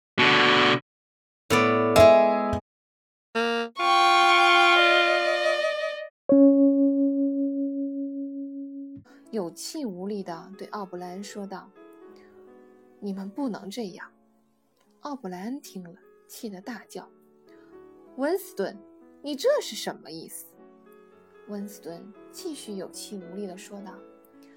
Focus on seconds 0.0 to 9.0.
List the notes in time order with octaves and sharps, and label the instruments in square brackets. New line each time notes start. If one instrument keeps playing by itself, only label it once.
[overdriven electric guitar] B2 D3
[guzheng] A2 B3 D5
[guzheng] G#3 G#4 [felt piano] E5
[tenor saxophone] A#3
[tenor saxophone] F4 [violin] G5 C#6
[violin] D5 D#5
[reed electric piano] C#4 C#5